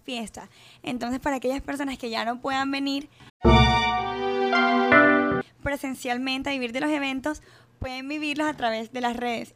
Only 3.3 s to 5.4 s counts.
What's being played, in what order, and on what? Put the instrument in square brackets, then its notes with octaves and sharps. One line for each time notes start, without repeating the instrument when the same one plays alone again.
[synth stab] C2 A#2 A3 [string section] F#5 A#5 D6
[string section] B3 G4
[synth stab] F5 C6
[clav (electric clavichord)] D4 [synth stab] E5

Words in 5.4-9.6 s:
presencialmente a vivir de los eventos, pueden vivirlos a través de las redes.